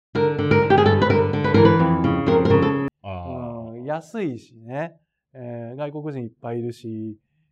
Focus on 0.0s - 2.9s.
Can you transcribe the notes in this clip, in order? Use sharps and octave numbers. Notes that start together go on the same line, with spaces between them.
D3 A#4
D3
A#4
D3
G4
G#4
G2 A4
B4
D3 A#4
D3
B4
E3 A#4
B4
F2
C#3
F2 A#4
A#4
C#3
A4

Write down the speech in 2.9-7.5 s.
うん、安いしね。えー外国人いっぱいいるし、